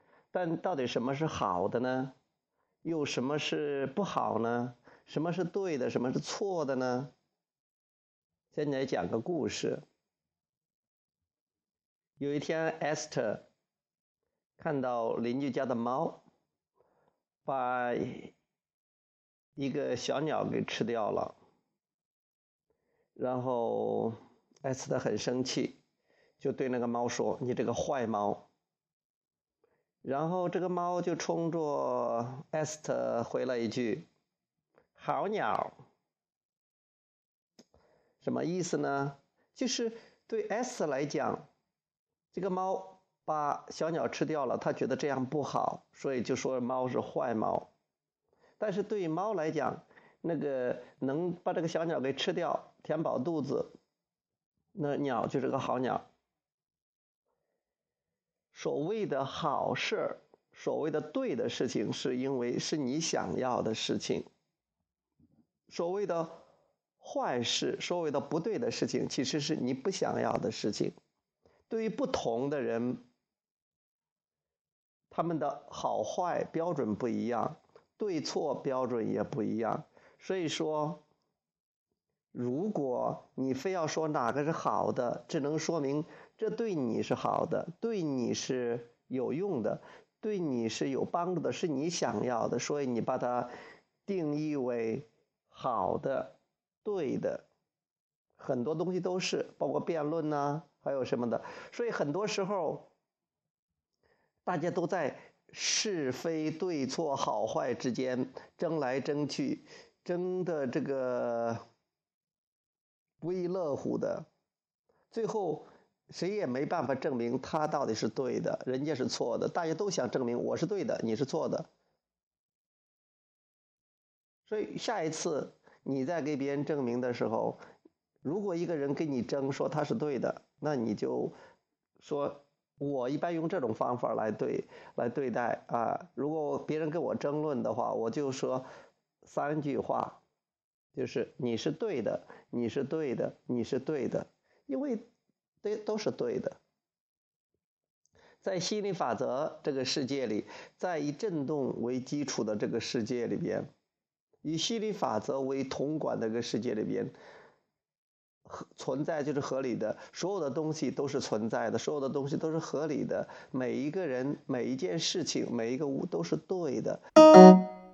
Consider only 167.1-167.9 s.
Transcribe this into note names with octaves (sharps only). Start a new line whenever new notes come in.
D#4
F#3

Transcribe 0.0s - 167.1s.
但到底什么是好的呢？又什么是不好呢？什么是对的，什么是错的呢？先来讲个故事。有一天，Esther 看到邻居家的猫把一个小鸟给吃掉了，然后 Esther 很生气，就对那个猫说：“你这个坏猫。” 然后这个猫就冲着 Est 回了一句：“好鸟。”什么意思呢？就是 对 S 来讲，这个猫把小鸟吃掉了，它觉得这样不好，所以就说猫是坏猫。但是对猫来讲，那个能把这个小鸟给吃掉，填饱肚子，那鸟就是个好鸟。所谓的好事所谓的对的事情，是因为是你想要的事情。所谓的。坏事，所谓的不对的事情，其实是你不想要的事情。对于不同的人，他们的好坏标准不一样，对错标准也不一样。所以说，如果你非要说哪个是好的，只能说明这对你是好的，对你是有用的，对你是有帮助的，是你想要的，所以你把它定义为好的。对的，很多东西都是，包括辩论呐，还有什么的。所以很多时候，大家都在是非对错好坏之间争来争去，争的这个不亦乐乎的。最后谁也没办法证明他到底是对的，人家是错的。大家都想证明我是对的，你是错的。所以下一次。你在给别人证明的时候，如果一个人跟你争说他是对的，那你就说，我一般用这种方法来对来对待啊。如果别人跟我争论的话，我就说三句话，就是你是对的，你是对的，你是对的，因为对都是对的。在心理法则这个世界里，在以震动为基础的这个世界里边。以吸引力法则为统管的一个世界里边，存在就是合理的，所有的东西都是存在的，所有的东西都是合理的，每一个人、每一件事情、每一个物都是对的。